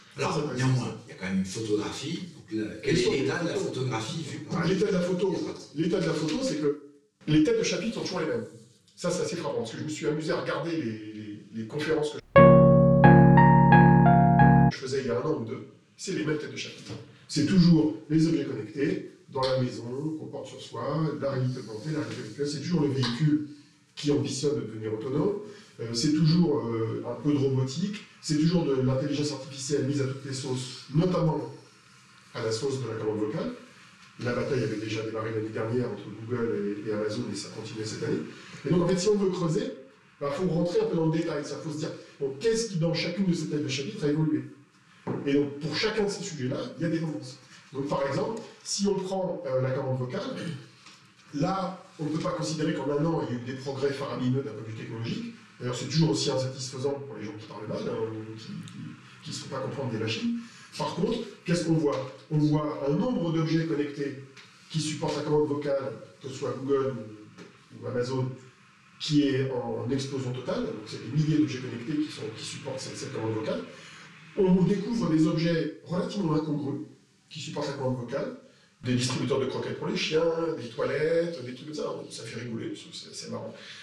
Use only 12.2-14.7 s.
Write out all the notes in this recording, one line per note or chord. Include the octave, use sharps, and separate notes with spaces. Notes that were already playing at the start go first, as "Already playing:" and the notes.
C#2 C#3 F3 A#3 C#5
C#2 C#3 F3 A#3 G#5
A#5
C#2 C#3 F3 A#3 G#5
F5
C#2 C#3 F3 A#3 G#5